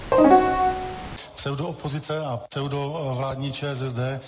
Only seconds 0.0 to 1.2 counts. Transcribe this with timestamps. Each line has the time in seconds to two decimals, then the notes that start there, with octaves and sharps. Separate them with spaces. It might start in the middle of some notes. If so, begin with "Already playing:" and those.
0.12 C5
0.18 D#4
0.24 C#4
0.31 F#4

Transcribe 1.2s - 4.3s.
pseudoopozice a pseudovládní ČSSD